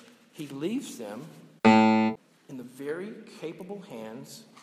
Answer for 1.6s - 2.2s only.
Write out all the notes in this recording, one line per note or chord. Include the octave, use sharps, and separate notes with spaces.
A2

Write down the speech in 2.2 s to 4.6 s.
in the very capable hands